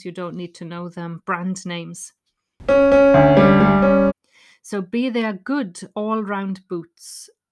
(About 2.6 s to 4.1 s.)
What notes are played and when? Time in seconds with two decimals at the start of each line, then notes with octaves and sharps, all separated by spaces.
2.69 C#4
2.92 C#4
3.14 D2
3.37 G3
3.60 G3
3.82 C#4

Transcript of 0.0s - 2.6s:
You don't need to know them. Brand names.